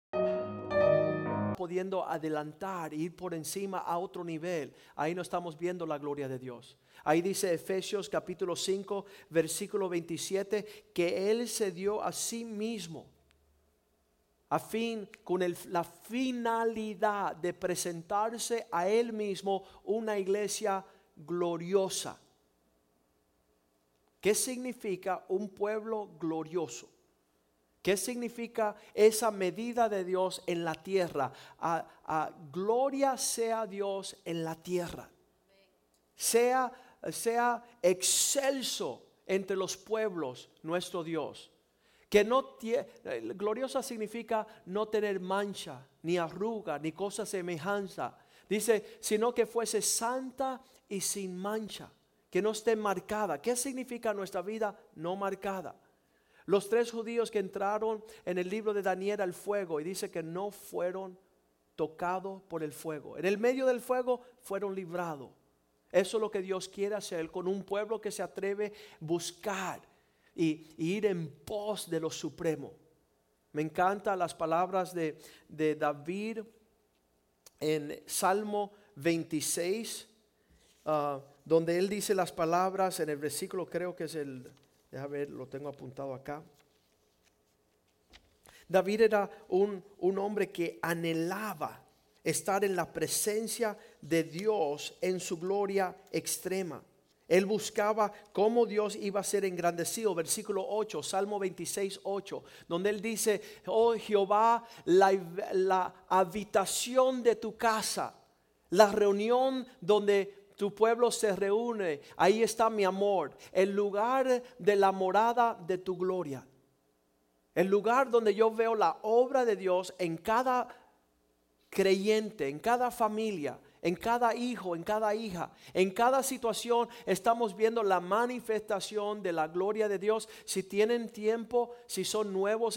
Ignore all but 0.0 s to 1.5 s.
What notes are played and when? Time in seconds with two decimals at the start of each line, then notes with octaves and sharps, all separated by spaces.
0.13 F#3 D#5
0.35 G#2
0.58 G#2
0.71 D5
0.80 D#3 D#5
1.03 F#3
1.26 G#2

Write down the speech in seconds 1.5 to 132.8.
pudiendo adelantar, ir por encima a otro nivel, ahí no estamos viendo la gloria de Dios. Ahí dice Efesios capítulo 5, versículo 27, que Él se dio a sí mismo a fin, con la finalidad de presentarse a Él mismo una iglesia gloriosa ¿Qué significa un pueblo glorioso? ¿Qué significa esa medida de Dios en la tierra? Gloria sea Dios en la tierra. Sea, sea excelso entre los pueblos nuestro Dios. Que no gloriosa significa no tener mancha, ni arruga, ni cosa semejanza. Dice, sino que fuese santa y sin mancha que no esté marcada. ¿Qué significa nuestra vida no marcada? Los tres judíos que entraron en el libro de Daniel al fuego y dice que no fueron tocados por el fuego. En el medio del fuego fueron librados. Eso es lo que Dios quiere hacer con un pueblo que se atreve a buscar y, ir en pos de lo supremo. Me encantan las palabras de, de David en Salmo 26 Ah, donde él dice las palabras en el versículo, creo que es el, déjame ver, lo tengo apuntado acá. David era un, un hombre que anhelaba estar en la presencia de Dios en su gloria extrema. Él buscaba cómo Dios iba a ser engrandecido. Versículo 8, Salmo 26, 8, donde él dice, oh Jehová, la, la habitación de tu casa, la reunión donde tu pueblo se reúne, ahí está mi amor, el lugar de la morada de tu gloria. El lugar donde yo veo la obra de Dios en cada creyente, en cada familia, en cada hijo, en cada hija, en cada situación estamos viendo la manifestación de la gloria de Dios. Si tienen tiempo, si son nuevos